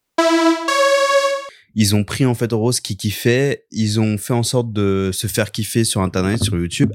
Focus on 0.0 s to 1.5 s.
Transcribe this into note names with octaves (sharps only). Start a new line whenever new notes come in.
E4
C#5